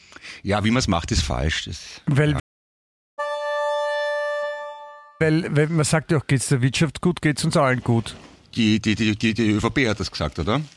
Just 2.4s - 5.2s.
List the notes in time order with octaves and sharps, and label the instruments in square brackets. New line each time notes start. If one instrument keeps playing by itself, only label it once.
[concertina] D5 A5